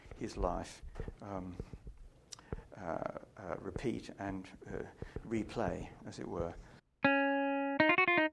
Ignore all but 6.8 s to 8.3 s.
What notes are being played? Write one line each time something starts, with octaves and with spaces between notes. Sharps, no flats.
C#4
D#4
F4
F#4
F4
D#4